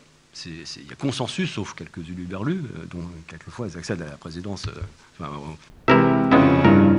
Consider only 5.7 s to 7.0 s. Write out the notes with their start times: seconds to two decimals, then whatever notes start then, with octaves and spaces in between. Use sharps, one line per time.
5.88 C3 E3 G#3 E4 A#4 E5
6.32 F2 C#3 G#3 B3 C#4 E4
6.65 G2 E4 A#4